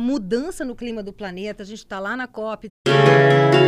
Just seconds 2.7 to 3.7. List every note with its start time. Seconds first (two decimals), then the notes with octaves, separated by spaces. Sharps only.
2.86 C#3 G3 A3 A#4
3.06 E3 G#4
3.30 E4
3.52 F#4 F5